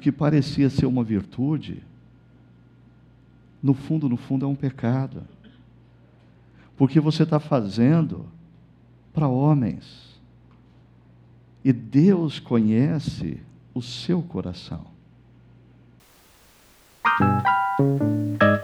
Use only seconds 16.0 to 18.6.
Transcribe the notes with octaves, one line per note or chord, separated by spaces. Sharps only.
A#5 C6 D6 D#6 F6 G6
G2 B2 G#5 E6
G5 B5 F6
C#3
A2 D4
G#2 G#3 D5 D#5 E6 G#6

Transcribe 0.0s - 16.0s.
que parecia ser uma virtude, no fundo, no fundo, é um pecado. Porque você está fazendo para homens. E Deus conhece o seu coração.